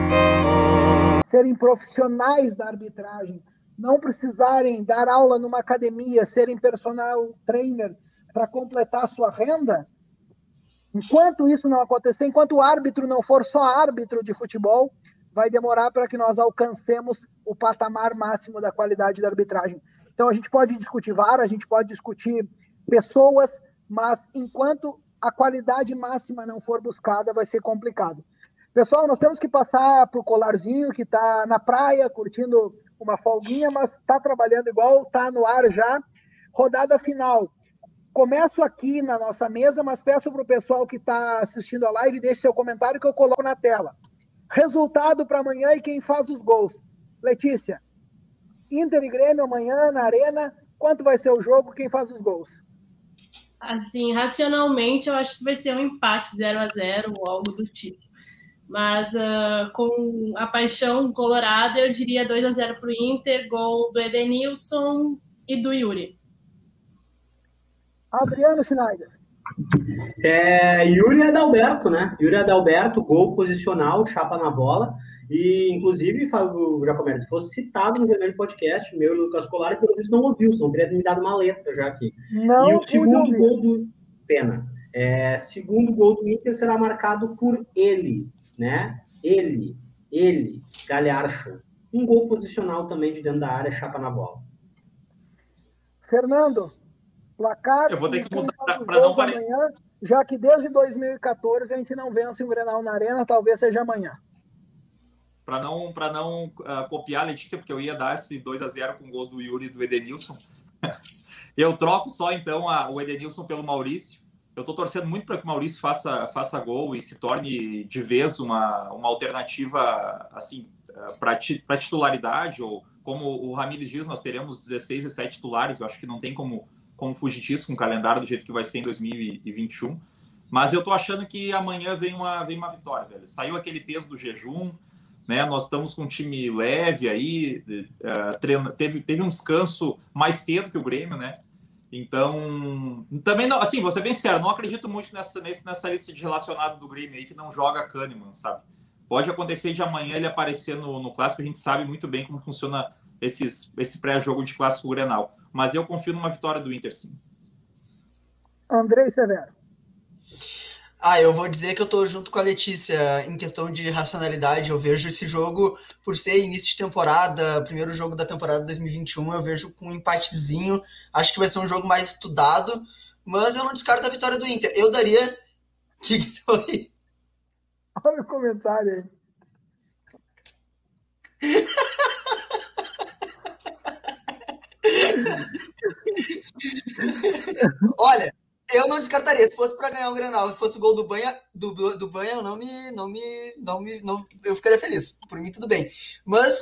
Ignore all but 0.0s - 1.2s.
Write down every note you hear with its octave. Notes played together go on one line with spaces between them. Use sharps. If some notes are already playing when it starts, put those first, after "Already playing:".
Already playing: F2 D#3
C5 D#5
A#4 D5